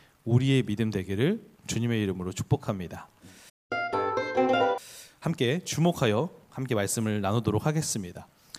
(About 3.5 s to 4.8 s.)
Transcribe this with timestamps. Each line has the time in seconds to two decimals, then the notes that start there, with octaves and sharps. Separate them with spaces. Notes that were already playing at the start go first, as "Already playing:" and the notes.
3.72 F5
3.93 G2 A4
4.17 C5
4.35 B2 C4
4.49 C4 F5
4.60 G3 B4